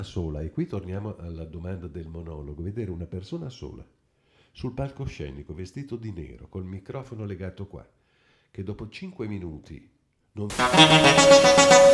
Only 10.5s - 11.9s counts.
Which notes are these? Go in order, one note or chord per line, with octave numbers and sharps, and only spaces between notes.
B2
F#3
D#3
D#3
C#3
C#4
C#4
B3
C#4
B3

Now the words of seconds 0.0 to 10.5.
sola, e qui torniamo alla domanda del monologo, vedere una persona sola sul palcoscenico vestito di nero, col microfono legato qua, che dopo cinque minuti non